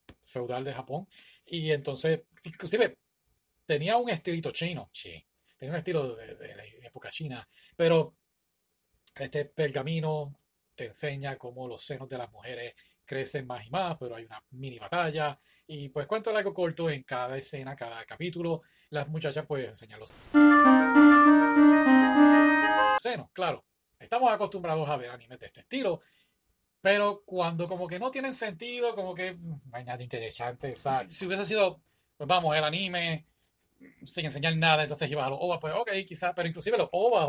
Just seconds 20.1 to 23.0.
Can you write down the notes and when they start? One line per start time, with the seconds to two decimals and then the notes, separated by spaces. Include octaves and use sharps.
20.34 D4 F5
20.50 D5
20.65 C4 D#4
20.80 A#4
20.95 D4 F5
21.10 D5
21.25 D4 D#4
21.40 A#4
21.56 D4 D#4
21.71 D#5
21.86 C4 D#4
22.01 G#4
22.16 D4 D#4
22.32 D#5
22.46 D#4
22.62 G#4
22.77 C5